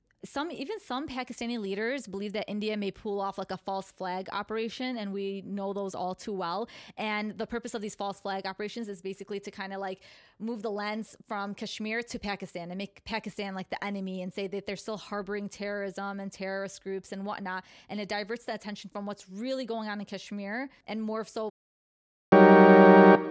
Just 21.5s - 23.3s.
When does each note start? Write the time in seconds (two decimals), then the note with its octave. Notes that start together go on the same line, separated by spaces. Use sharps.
22.32 F#3 G3 D#4 G4 A#4 C#5